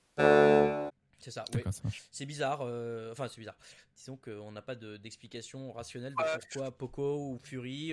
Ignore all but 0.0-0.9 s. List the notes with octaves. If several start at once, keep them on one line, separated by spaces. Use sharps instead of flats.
D2 D3